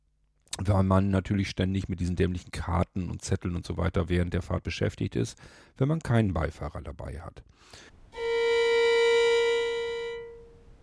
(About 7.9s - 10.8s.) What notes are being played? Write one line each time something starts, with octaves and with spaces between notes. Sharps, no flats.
A#4 B5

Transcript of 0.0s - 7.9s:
weil man natürlich ständig mit diesen dämlichen Karten und Zetteln und so weiter während der Fahrt beschäftigt ist, wenn man keinen Beifahrer dabei hat.